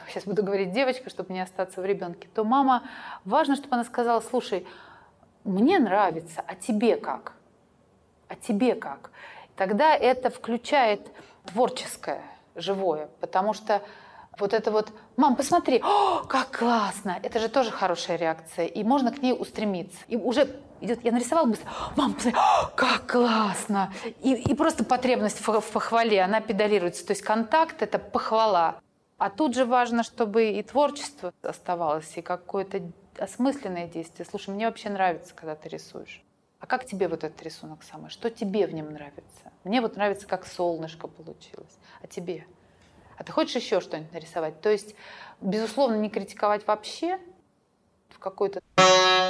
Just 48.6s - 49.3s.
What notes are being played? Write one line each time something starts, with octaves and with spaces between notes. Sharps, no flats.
F#3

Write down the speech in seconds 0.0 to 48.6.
сейчас буду говорить девочка, чтобы не остаться в ребенке, то мама, важно, чтобы она сказала, слушай, мне нравится, а тебе как? А тебе как? Тогда это включает творческое, живое, потому что вот это вот, мам, посмотри, О, как классно, это же тоже хорошая реакция, и можно к ней устремиться. И уже идет, я нарисовала быстро, мам, посмотри, О, как классно, и, и просто потребность в, в похвале, она педалируется, то есть контакт– это похвала. А тут же важно, чтобы и творчество оставалось, и какое-то осмысленное действие. Слушай, мне вообще нравится, когда ты рисуешь. А как тебе вот этот рисунок самый? Что тебе в нем нравится? Мне вот нравится, как солнышко получилось. А тебе? А ты хочешь еще что-нибудь нарисовать? То есть, безусловно, не критиковать вообще в какой-то